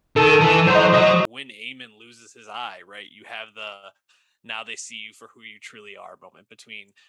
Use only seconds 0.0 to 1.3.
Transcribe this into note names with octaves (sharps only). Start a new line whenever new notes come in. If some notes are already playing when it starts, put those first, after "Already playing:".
D#3 A4
E3 A4
F#3 C5
D#5
C5
F#3 D#5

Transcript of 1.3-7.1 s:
when Aemond loses his eye right you have the now they see you for who you truly are moment between